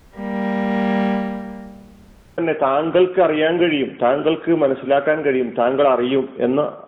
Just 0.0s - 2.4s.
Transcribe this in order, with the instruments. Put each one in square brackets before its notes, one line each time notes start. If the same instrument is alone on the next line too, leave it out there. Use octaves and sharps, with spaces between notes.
[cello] G3 A#3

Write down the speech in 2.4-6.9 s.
തന്നെ താങ്കൾക്ക് അറിയാൻ കഴിയും താങ്കൾക്ക് മനസ്സിലാക്കാൻ കഴിയും താങ്കൾ അറിയും എന്ന